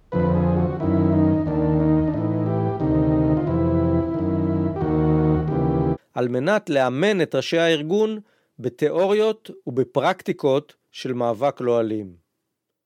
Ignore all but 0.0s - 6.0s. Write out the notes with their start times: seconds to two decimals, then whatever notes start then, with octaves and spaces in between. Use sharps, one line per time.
0.12 F2 D3 F3 B4
0.35 G#4
0.57 F#4
0.80 F#2 D#3 E4
1.12 D#4
1.46 D#2 D#3 D4
1.80 D#4
2.08 D4
2.14 A2 E3 D#4
2.46 G4
2.80 D2 C3 D#3 D#4
3.37 F4
3.47 F2 C3 E3 E4
4.14 F#2 D#3
4.76 G4
4.81 D#2 D#3 F#4
5.48 D#2 C#3 E3 G4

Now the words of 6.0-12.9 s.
על מנת לאמן את ראשי הארגון בתיאוריות ובפרקטיקות של מאבק לא אלים.